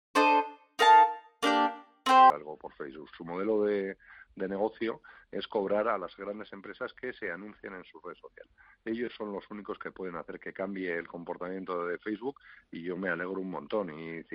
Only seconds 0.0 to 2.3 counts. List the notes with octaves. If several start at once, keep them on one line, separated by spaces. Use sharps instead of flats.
D4 A4 C5 D#5
D#4 A#4 F5 A5
A#3 D4 G4 D5
C4 G4 C5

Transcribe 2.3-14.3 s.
algo por Facebook. Su modelo de, de negocio es cobrar a las grandes empresas que se anuncian en su red social. Ellos son los únicos que pueden hacer que cambie el comportamiento de Facebook y yo me alegro un montón y,